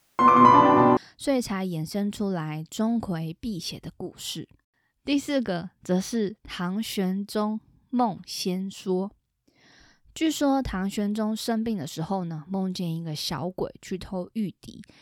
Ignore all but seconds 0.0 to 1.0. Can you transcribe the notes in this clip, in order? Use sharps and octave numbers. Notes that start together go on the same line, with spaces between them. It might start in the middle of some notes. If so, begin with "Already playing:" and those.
B3 C6
D6
B2 C6
B5
D4 A5
G5
B2
A5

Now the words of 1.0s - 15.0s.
所以才衍生出来钟馗辟邪的故事。第四个则是唐玄宗梦仙说。据说唐玄宗生病的时候呢，梦见一个小鬼去偷玉笛